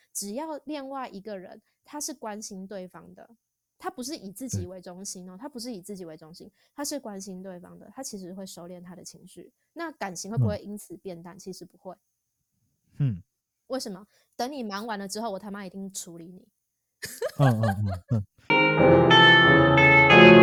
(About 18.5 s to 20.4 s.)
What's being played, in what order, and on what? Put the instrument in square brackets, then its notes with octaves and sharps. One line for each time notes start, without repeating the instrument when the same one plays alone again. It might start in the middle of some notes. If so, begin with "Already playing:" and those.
Already playing: [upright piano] D#3 G#3 C4 [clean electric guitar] A#4
[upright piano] F2 C3 E3 G#3 C4
[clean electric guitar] A4
[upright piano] E2 C#3 E3 G#3
[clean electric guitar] A4
[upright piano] C#3 F3 A3 C#4 F#4 [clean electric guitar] G#4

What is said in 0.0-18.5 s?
只要另外一个人他是关心对方的，他不是以自己为中心哦，他不是以自己为中心，他是关心对方的，他其实会收敛他的情绪。那感情会不会因此变淡？其实不会。嗯，为什么？等你忙完了之后，我他妈一定处理你。嗯嗯嗯